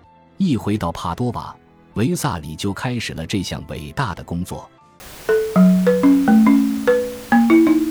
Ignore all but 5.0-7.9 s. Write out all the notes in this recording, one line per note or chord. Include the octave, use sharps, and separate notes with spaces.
A4
F#3
B4
C#4
A3
C#4
B4
A#3
E4
D#4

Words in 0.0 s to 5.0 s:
一回到帕多瓦，维萨里就开始了这项伟大的工作，